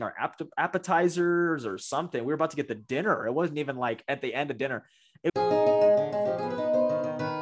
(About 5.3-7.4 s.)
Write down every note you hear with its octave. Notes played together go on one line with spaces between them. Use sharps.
F3 G#4
D#4
D#4
G#3
D3
G#3
F3 G4
B3 G#4
B4
D#4
B3 C5
D#3
D#3
D#3 B4